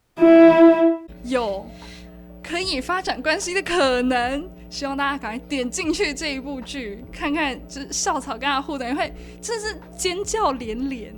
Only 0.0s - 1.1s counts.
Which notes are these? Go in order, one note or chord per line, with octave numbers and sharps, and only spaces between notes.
E4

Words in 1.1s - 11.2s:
有可以发展关系的可能。希望大家赶快点进去这一部剧，看看就是校草跟他互动，会真是尖叫连连。